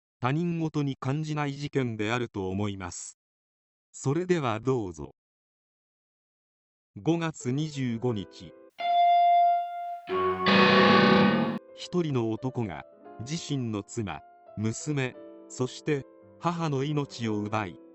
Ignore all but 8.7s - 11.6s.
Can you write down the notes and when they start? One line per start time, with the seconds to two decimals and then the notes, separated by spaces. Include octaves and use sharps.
8.80 F5
10.09 F#2 F#4
10.48 G3 A3 C4 B4 C5
10.75 D#2 A2